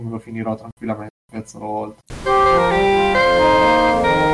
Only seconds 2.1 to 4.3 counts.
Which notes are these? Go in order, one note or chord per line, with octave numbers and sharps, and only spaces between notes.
G4 C5
F3 C5
A#4
G3 G4
F4
F2 C5
D#4
A#3
F2
D#3 A#4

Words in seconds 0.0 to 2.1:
me lo finirò tranquillamente, pezzo volta.